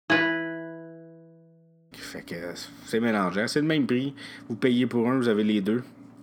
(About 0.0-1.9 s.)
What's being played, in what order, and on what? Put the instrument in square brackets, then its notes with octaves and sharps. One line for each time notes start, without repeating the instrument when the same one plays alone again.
[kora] E3 B4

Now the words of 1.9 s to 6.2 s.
Fait que c'est mélangé. C'est le même prix. Vous payez pour un, vous avez les deux.